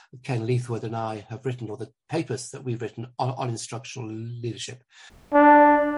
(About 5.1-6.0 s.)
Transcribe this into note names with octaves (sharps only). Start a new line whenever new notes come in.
D4